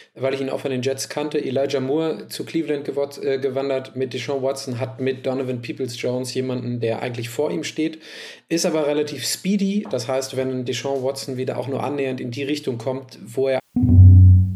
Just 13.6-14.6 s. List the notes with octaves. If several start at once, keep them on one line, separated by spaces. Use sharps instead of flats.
B3
G#2
F#2